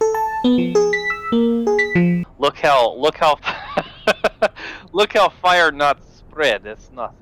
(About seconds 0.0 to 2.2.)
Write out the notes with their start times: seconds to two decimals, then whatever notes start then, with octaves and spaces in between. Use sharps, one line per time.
0.01 A4
0.14 A5
0.44 B3
0.58 F3
0.75 G#4
0.93 B6
1.10 E6
1.32 A#3
1.67 G#4
1.79 B6
1.95 F3